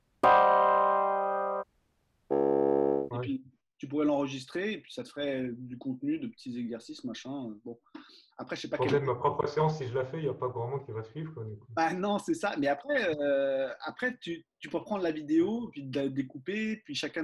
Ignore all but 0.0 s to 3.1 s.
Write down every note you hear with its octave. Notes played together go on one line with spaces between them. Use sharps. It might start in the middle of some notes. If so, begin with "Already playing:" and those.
G3 C5 D#5 F#5
C#2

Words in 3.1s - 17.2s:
Et puis, tu pourrais l'enregistrer et puis ça te ferait du contenu, de petits exercices, machin. Euh, bon, après, je sais pas. Quel... ma propre séance, si je la fais, il n'y a pas grand monde qui va suivre, quoi, Bah non, c'est ça. Mais après, euh, après tu, tu, peux prendre la vidéo, puis la découper, puis chacun